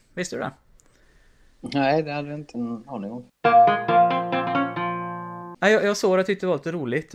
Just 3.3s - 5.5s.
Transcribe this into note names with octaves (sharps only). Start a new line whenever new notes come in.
A#2 A#3
G#3
F3 A#3
C4
A#2 C4
C4
C#4
F3